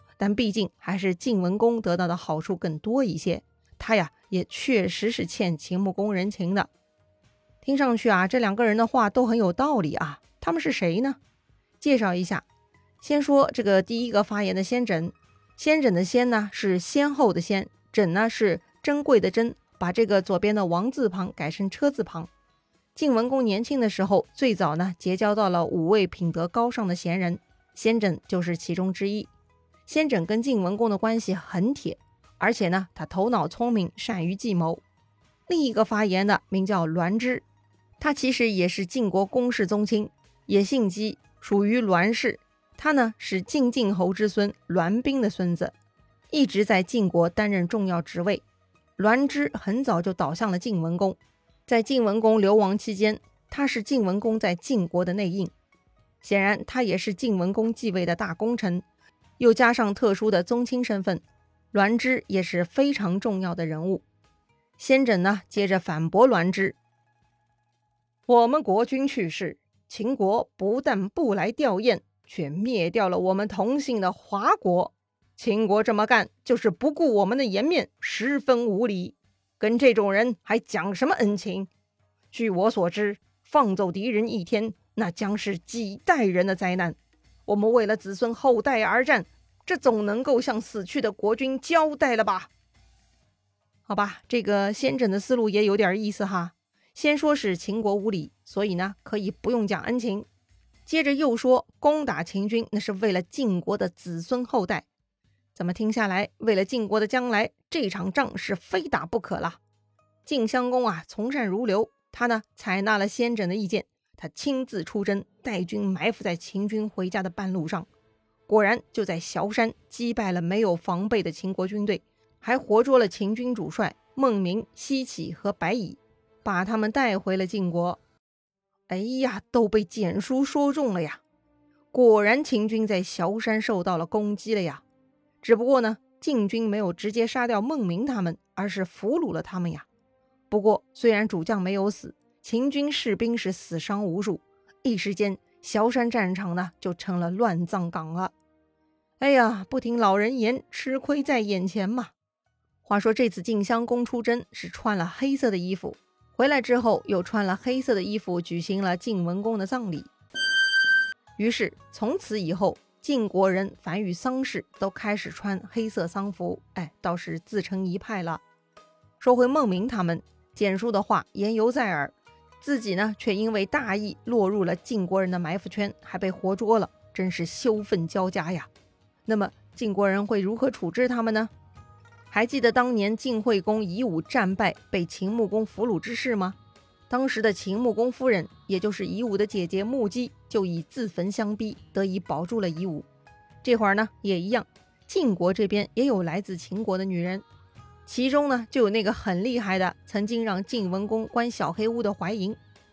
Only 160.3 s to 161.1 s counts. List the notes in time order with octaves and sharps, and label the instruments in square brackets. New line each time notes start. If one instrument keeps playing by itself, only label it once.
[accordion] G6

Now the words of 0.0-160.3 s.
但毕竟还是晋文公得到的好处更多一些，他呀也确实是欠秦穆公人情的。听上去啊，这两个人的话都很有道理啊。他们是谁呢？介绍一下，先说这个第一个发言的先轸。先轸的先呢是先后的先，轸呢是珍贵的珍，把这个左边的王字旁改成车字旁。晋文公年轻的时候，最早呢结交到了五位品德高尚的贤人，先轸就是其中之一。先轸跟晋文公的关系很铁，而且呢，他头脑聪明，善于计谋。另一个发言的名叫栾枝，他其实也是晋国公室宗亲，也姓姬，属于栾氏。他呢是晋晋侯之孙栾冰的孙子，一直在晋国担任重要职位。栾枝很早就倒向了晋文公，在晋文公流亡期间，他是晋文公在晋国的内应，显然他也是晋文公继位的大功臣。又加上特殊的宗亲身份，栾枝也是非常重要的人物。先轸呢，接着反驳栾枝：“我们国君去世，秦国不但不来吊唁，却灭掉了我们同姓的华国。秦国这么干，就是不顾我们的颜面，十分无礼，跟这种人还讲什么恩情？据我所知，放走敌人一天，那将是几代人的灾难。我们为了子孙后代而战，这总能够向死去的国君交代了吧？好吧，这个先轸的思路也有点意思哈。先说是秦国无礼，所以呢可以不用讲恩情。接着又说攻打秦军，那是为了晋国的子孙后代。怎么听下来，为了晋国的将来，这场仗是非打不可了。晋襄公啊，从善如流，他呢采纳了先轸的意见，他亲自出征，带军埋伏在秦军回家的半路上，果然就在崤山击败了没有防备的秦国军队。还活捉了秦军主帅孟明、西起和白乙，把他们带回了晋国。哎呀，都被简叔说中了呀！果然秦军在崤山受到了攻击了呀。只不过呢，晋军没有直接杀掉孟明他们，而是俘虏了他们呀。不过虽然主将没有死，秦军士兵是死伤无数，一时间崤山战场呢就成了乱葬岗了。哎呀，不听老人言，吃亏在眼前嘛。话说这次晋襄公出征是穿了黑色的衣服，回来之后又穿了黑色的衣服举行了晋文公的葬礼。